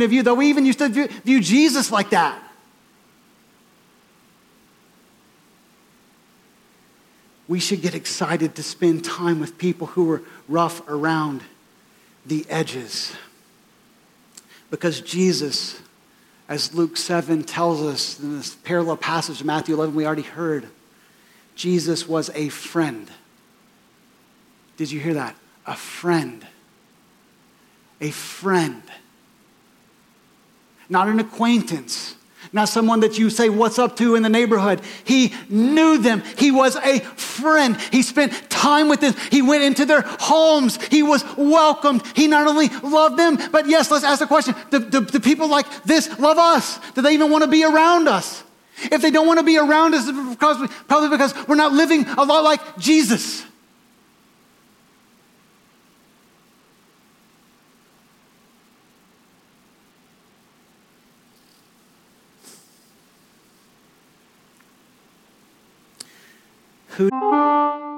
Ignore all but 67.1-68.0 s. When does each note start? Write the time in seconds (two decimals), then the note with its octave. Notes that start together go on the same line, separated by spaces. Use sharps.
67.11 C4
67.21 G#4
67.31 D4